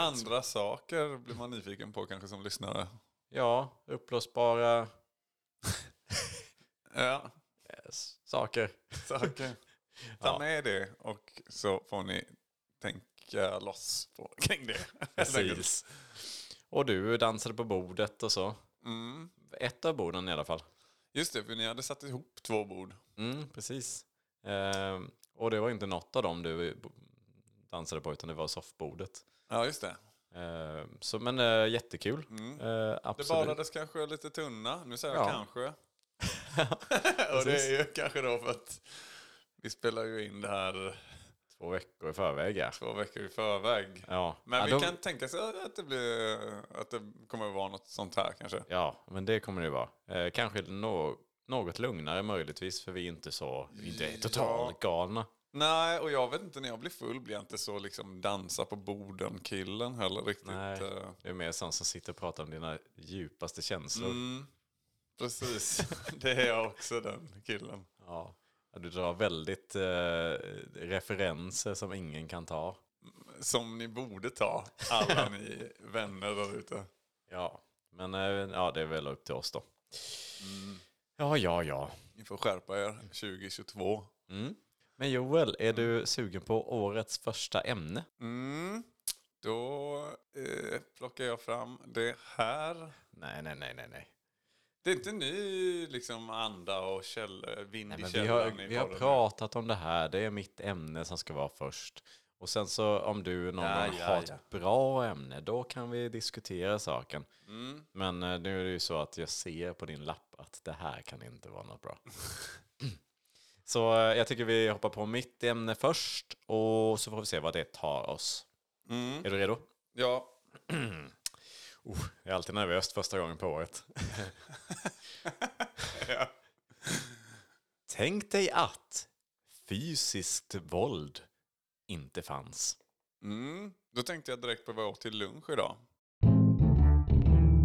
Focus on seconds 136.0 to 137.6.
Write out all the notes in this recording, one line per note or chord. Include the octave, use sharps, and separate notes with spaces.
A2 E3 G#3 C4
C#2 C3 D#3 A3
D2 D3
D#1 C#2
D2 A2 D#3 E3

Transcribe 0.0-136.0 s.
Andra saker blir man nyfiken på kanske som lyssnare. Ja, uppblåsbara Ja, eh, saker. saker. Ta med det och så får ni tänka loss på, kring det. Precis. Och du dansade på bordet och så. Ett av borden i alla fall. Just det, för ni hade satt ihop två bord. Mm, precis. Eh, och det var inte något av dem du dansade på, utan det var soffbordet. Ja, just det. Eh, så, men eh, jättekul. Eh, Mm. Det absolut. badades kanske lite tunna. Nu säger jag Ja. kanske. och det är ju kanske då för att vi spelar ju in det här Två veckor i förväg, ja. två veckor i förväg. Ja. Men ja, vi då- kan tänka sig att det, blir, att det kommer att vara något sånt här kanske. Ja, men det kommer det vara. Eh, kanske nå- något lugnare möjligtvis, för vi är inte så, vi är inte totalt galna. Nej, och jag vet inte, när jag blir full blir jag inte så liksom dansa på borden-killen heller riktigt. Nej, eh, det är mer sån som sitter och pratar om dina djupaste känslor. Mm. Precis, det är jag också den killen. Ja. Du drar väldigt eh, referenser som ingen kan ta. Som ni borde ta, alla ni vänner där ute. Ja, men eh, ja, det är väl upp till oss då. Ja, ja, ja. Ni får skärpa er 2022. Men Joel, är du sugen på årets första ämne? Då eh, plockar jag fram det här. Nej, nej, nej, nej, nej. Det är inte ny liksom anda och käll, vind nej i men vi har, i vi har pratat om det här. Det är mitt ämne som ska vara först. Och sen så om du någon Ja, ja, har ett ja. bra ämne, då kan vi diskutera saken. Mm. Men eh, nu är det ju så att jag ser på din lapp att det här kan inte vara något bra. så eh, jag tycker vi hoppar på mitt ämne först och så får vi se vad det tar oss. Mm. Är du redo? Ja, Oh, jag är alltid nervös första gången på året. ja. Tänk dig att fysiskt våld inte fanns. Mm. Då tänkte jag direkt på vad jag åt till lunch idag.